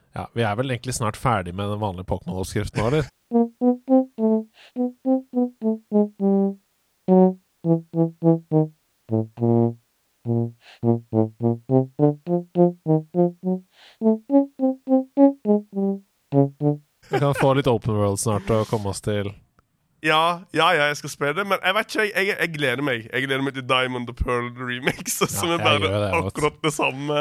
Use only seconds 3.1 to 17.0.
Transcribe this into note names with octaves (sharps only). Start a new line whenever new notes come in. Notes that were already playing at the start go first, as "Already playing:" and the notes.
A#3
B3
C4
A3
B3
C4
B3
A3
G#3
G3
F#3
E3
E3
E3
D#3
A2
A#2
A#2
A#2
A2
A#2
C3
D3
F3
F3
D#3
F3
F#3
A3
C#4
C4
C4
C#4
G#3
G3
C#3
D3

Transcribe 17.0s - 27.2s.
Vi kan få litt Open World snart og komme oss til Ja, ja, ja, jeg skal spille det, men jeg vet ikke, jeg, jeg, jeg gleder meg. Jeg gleder meg til Diamond og Pearl remix, som er bare det, akkurat det samme.